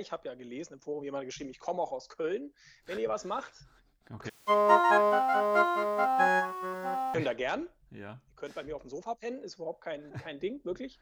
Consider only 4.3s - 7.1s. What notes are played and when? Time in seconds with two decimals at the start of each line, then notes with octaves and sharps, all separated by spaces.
4.48 G#3 C6
4.69 F4 A#5
4.84 A#5
4.90 G#3 G#5
5.12 C4 F#5
5.28 F5
5.33 G#3 F#5
5.55 F4 F5
5.76 G#3 F5
5.98 C4 F5
6.19 F#3 G#5
6.41 F#4
6.62 F#3
6.84 C4